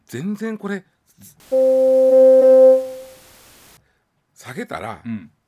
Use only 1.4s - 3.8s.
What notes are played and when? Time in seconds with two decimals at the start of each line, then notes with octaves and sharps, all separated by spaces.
1.52 C4
2.11 C4
2.41 C4